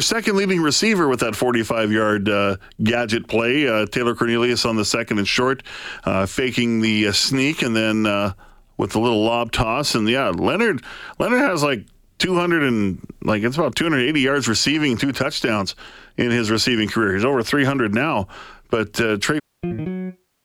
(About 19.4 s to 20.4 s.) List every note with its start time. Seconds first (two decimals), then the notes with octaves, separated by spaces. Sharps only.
19.63 F3
19.71 A2
19.79 D#3
19.86 F#3